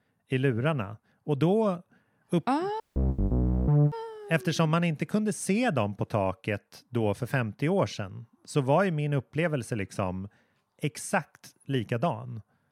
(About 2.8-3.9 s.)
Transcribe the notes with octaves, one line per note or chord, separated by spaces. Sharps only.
C2
G1
B1
D3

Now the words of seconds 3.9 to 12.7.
Eftersom man inte kunde se dem på taket då för 50 år sedan så var ju min upplevelse liksom exakt likadan